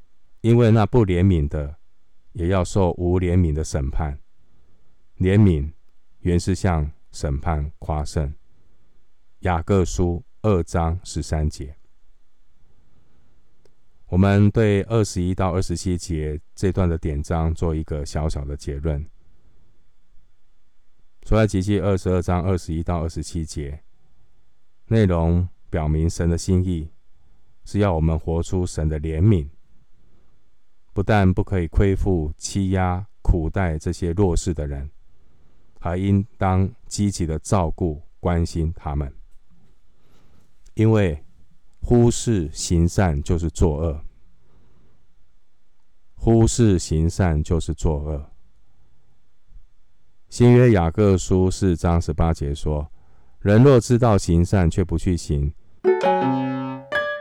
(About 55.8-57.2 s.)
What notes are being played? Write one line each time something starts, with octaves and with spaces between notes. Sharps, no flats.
F#4 A4
F#3 C#5 G#5
C3
D5 G#6